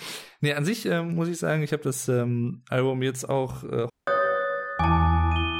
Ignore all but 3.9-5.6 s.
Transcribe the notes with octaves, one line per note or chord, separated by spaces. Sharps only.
B4 C#5 D#6 F#6 A6
E2 E4 G#5 A5 D6
D#7 G7